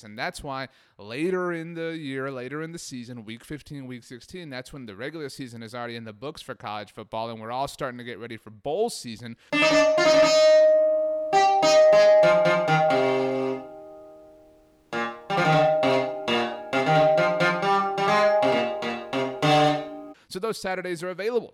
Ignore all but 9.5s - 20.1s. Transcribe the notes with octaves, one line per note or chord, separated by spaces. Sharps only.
D4
D#4
D4
F4
D#4
D4
D#4
G4
D#4
G#3
F3
F3
D#3
C3
A#2
G3
F3
D#3
D3
C3
A#2
C3
D#3
D3
F3
F3
G3
G3
G#3
C3
A#2
A#2
C3
D3